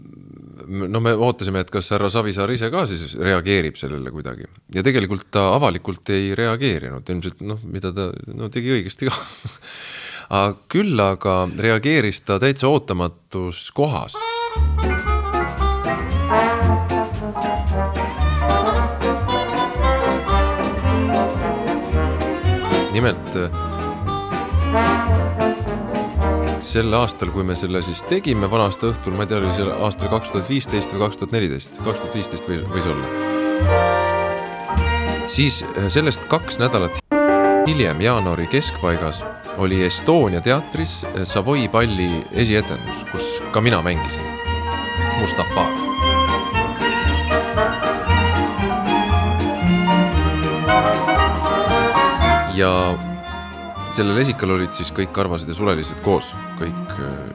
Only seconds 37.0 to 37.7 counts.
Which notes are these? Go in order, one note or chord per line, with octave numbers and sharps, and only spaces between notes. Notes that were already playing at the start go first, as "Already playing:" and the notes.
D4
G4
G4